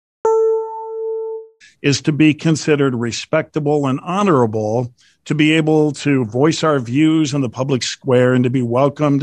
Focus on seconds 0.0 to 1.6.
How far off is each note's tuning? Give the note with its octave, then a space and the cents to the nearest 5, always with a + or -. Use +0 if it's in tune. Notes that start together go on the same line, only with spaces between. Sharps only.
A4 +20